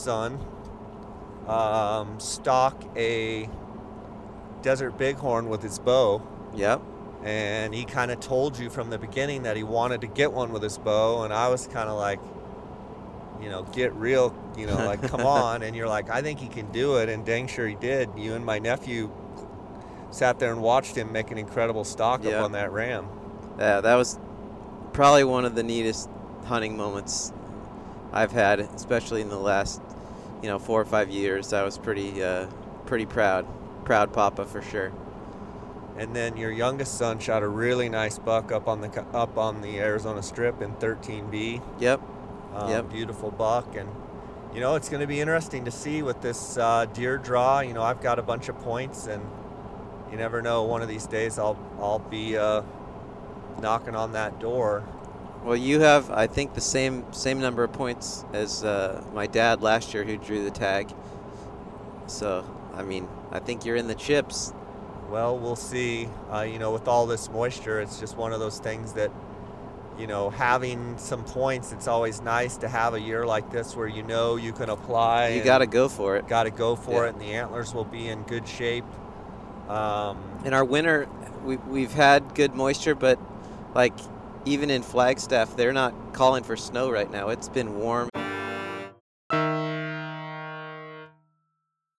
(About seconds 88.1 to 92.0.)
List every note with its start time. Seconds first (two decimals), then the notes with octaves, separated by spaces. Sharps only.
88.15 A#1 G2 A#2 D3 G3
89.30 D#3 E5 E6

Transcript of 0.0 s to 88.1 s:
son um, stalk a desert bighorn with his bow. Yep. And he kind of told you from the beginning that he wanted to get one with his bow, and I was kind of like, you know, get real, you know, like come on. And you're like, I think he can do it. And dang sure he did. You and my nephew sat there and watched him make an incredible stalk up on that ram. Yeah, that was probably one of the neatest hunting moments I've had, especially in the last, you know, four or five years. I was pretty, uh, pretty proud, proud papa for sure. And then your youngest son shot a really nice buck up on the up on the Arizona Strip in 13B. Yep. Um, yep. Beautiful buck. And, you know, it's going to be interesting to see with this uh, deer draw. You know, I've got a bunch of points, and you never know. One of these days, I'll I'll be uh, knocking on that door. Well, you have, I think, the same same number of points as uh, my dad last year, who drew the tag. So, I mean, I think you're in the chips. Well, we'll see. Uh, you know, with all this moisture, it's just one of those things that you know, having some points, it's always nice to have a year like this where you know you can apply. You got to go for it. Got to go for yeah. it, and the antlers will be in good shape. Um, in our winter, we, we've had good moisture, but like even in Flagstaff, they're not calling for snow right now. It's been warm,